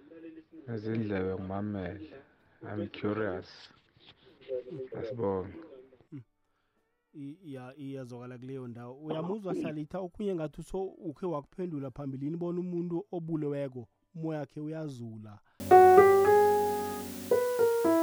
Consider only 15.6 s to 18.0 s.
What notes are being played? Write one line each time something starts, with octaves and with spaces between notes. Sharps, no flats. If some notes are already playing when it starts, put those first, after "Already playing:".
Already playing: G1 F#2
F#4
G4
G#4
B4
A#4
E4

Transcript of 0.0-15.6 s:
Ezindlebe ngimamele. I'm curious. Asibonge. I- iya iyazwakala kuleyo ndawo. Uyamuzwa hlalitha okunye ngathi so ukhe wakuphendula phambilini bona umuntu obuleweko umoya wakhe uyazula